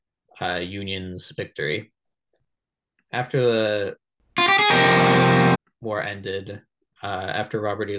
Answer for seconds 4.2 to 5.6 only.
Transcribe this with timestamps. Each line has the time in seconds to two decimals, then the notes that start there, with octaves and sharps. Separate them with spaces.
4.38 F4
4.48 G4
4.59 G#4
4.70 F2 C3 F3 G4 A#4